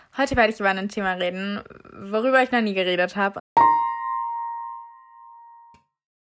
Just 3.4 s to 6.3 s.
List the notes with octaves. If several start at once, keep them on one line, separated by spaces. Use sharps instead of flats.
A#5 C6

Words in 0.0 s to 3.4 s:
heute werde ich über ein Thema reden, worüber ich noch nie geredet habe.